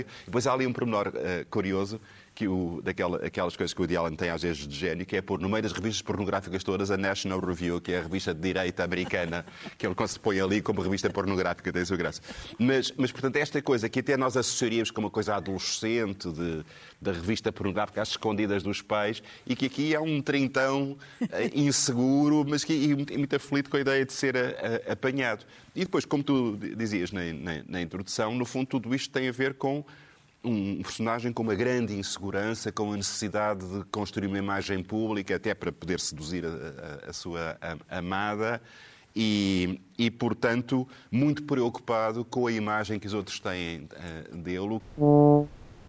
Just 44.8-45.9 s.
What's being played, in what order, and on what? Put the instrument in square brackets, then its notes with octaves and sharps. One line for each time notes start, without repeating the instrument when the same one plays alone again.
[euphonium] D3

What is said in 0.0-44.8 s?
E depois há ali um pormenor uh, curioso, que o, daquela, aquelas coisas que o Woody tem às vezes de gênio, que é pôr no meio das revistas pornográficas todas a National Review, que é a revista de direita americana, que ele se põe ali como revista pornográfica, tem a sua graça. Mas, mas, portanto, esta coisa que até nós associaríamos com uma coisa adolescente, de, da revista pornográfica às escondidas dos pais, e que aqui é um trintão inseguro, mas que e muito aflito com a ideia de ser a, a, apanhado. E depois, como tu dizias na, na, na introdução, no fundo tudo isto tem a ver com um personagem com uma grande insegurança, com a necessidade de construir uma imagem pública, até para poder seduzir a, a, a sua amada, e, e, portanto, muito preocupado com a imagem que os outros têm uh, dele, o